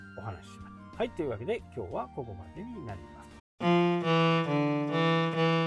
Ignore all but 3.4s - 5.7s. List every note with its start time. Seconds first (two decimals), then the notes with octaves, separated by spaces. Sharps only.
3.61 F3
4.04 E3
4.48 D3
4.91 E3
5.36 E3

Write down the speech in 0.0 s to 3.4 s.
お話しします。はい、というわけで今日はここまでになります。